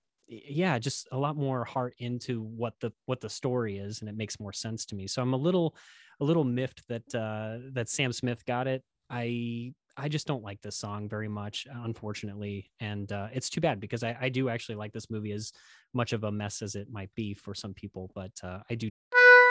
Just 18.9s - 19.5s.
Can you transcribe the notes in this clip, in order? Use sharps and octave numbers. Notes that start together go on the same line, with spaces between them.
B4